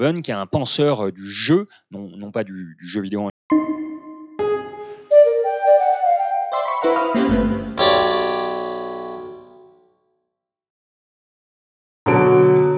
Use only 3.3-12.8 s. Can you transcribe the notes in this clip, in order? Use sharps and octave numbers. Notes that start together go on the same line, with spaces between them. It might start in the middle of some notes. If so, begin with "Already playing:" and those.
D#4 C6
G#4
D5
A#4
G5
D5
F#5
F#5
F5
G5
C5 D5 E5 C6
B5 C#6
E4 B4 C5 E5 F#5 A#5
F5 B5 D#6 F6
A#3 C4 C#4 G4 B4 C5
G1 A3 B3
B1 G4 C#5 D5
B2 D3 F#3 D7